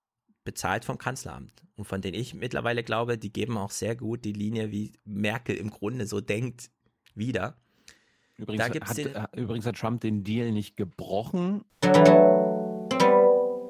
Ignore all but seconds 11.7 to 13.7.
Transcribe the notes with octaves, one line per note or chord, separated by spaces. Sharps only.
D3 F#3
E3 G3
F#3 A3
C4
G3 B3